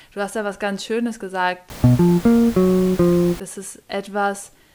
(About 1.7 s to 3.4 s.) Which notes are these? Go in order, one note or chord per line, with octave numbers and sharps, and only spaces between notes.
B2
F3
A#3
F#3
F3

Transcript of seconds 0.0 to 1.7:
du hast da was ganz Schönes gesagt.